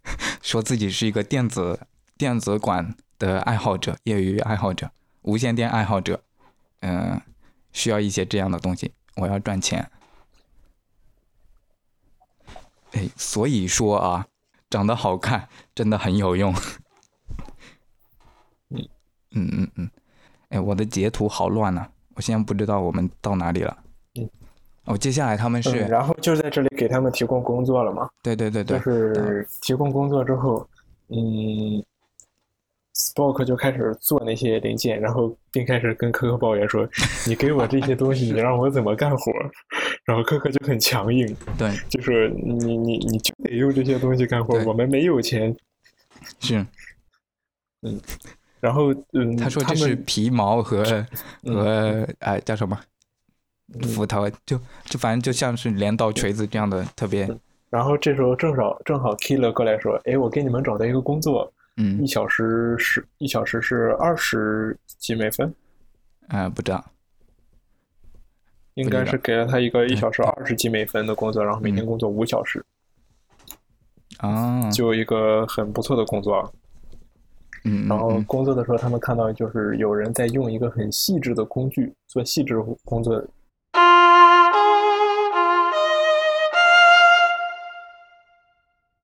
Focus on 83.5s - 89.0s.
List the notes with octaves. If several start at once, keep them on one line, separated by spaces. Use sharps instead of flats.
F4
G#4
F4
D#5
F5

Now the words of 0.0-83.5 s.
说自己是一个电子电子管的爱好者，业余爱好者，无线电爱好者，嗯、需要一些这样的东西，我要赚钱。哎，所以说啊，长得好看真的很有用。嗯嗯嗯嗯，哎，我的截图好乱呐、我现在不知道我们到哪里了。嗯，哦，接下来他们是，嗯，然后就在这里给他们提供工作了嘛。对对对对，就是提供工作之后，嗯，Spock 就开始做那些零件，然后并开始跟科科抱怨说：“你给我这些东西，你让我怎么干活？”然后科科就很强硬，对就说：“你你你就得用这些东西干活，我们没有钱。是，”嗯然后，嗯，他说这是皮毛和嗯和哎叫什么斧头，就就反正就像是镰刀锤子这样的特别，然后这时候正好正好 Killer 过来说：“哎，我给你们找到一个工作，嗯。一小时是一小时是二十几美分。”呃不知道，应该是给了他一个一小时对。二十几美分的工作，然后每天工作五小时，啊，就一个很不错的工作。嗯，然后嗯。工作的时候，他们看到就是有人在用一个很细致的工具做细致工作的